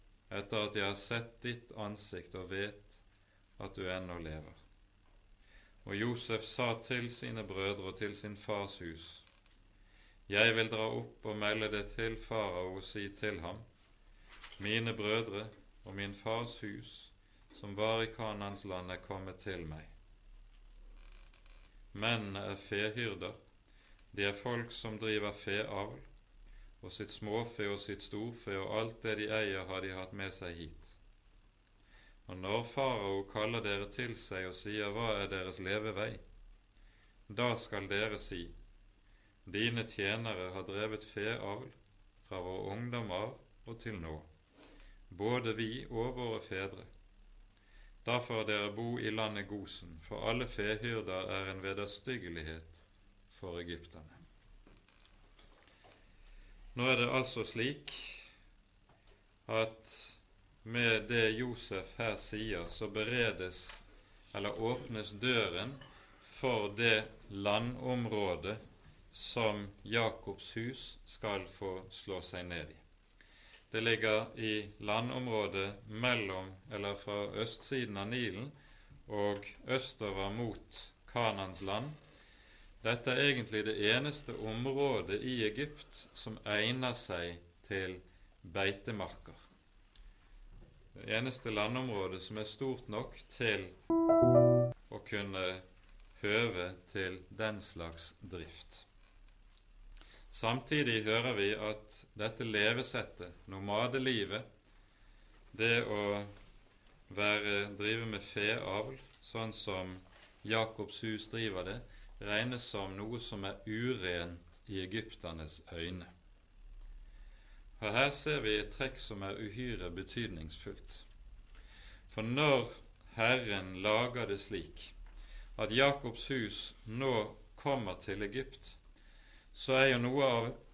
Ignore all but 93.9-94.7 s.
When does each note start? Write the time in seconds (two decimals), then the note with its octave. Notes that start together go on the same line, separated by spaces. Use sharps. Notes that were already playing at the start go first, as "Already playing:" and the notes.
Already playing: E4
94.09 E5
94.22 B2
94.35 D5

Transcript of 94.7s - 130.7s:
å kunne høve til den slags drift. Samtidig hører vi at dette levesettet, nomadelivet, det å være, drive med feavl, sånn som Jakobs hus driver det, regnes som noe som er urent i egypternes øyne. Og Her ser vi et trekk som er uhyre betydningsfullt. For når Herren lager det slik at Jakobs hus nå kommer til Egypt, så er jo noe av